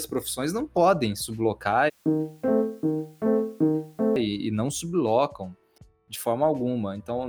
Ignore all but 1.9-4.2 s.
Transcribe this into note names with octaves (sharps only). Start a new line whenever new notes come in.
D#3
A3 C4
D#3
A3 C4
D#3
A3 C4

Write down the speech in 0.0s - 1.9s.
profissões não podem sublocar